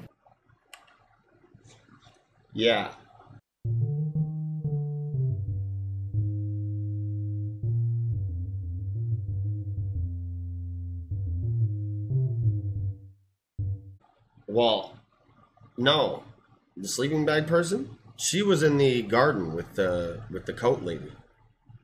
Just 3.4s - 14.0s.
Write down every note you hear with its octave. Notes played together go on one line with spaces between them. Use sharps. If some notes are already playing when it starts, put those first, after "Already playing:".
A#2
D3
D#3
D#3
D3
C3
G2
G2
G#2
A#2
G2
F2
G2
F2
G2
A#2
G2
G2
G#2
G2
G2
F2
G2
F2
A#2
G#2
C3
A#2
G#2
G2
G2
G2